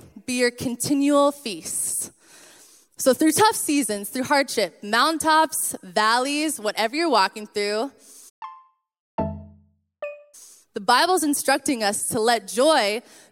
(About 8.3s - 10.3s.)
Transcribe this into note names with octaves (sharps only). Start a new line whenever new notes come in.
A5 C6
F2 D#3 G#3 E5 A5
D5 D#7